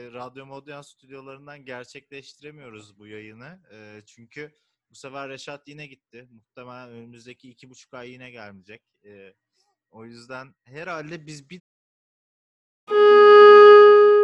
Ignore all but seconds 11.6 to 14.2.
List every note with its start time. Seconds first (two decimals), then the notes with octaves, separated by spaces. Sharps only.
12.90 G#4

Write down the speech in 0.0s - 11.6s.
Radyo Modern stüdyolarından gerçekleştiremiyoruz bu yayını. E, çünkü bu sefer Reşat yine gitti. Muhtemelen önümüzdeki iki buçuk ay yine gelmeyecek. E, o yüzden herhalde biz bir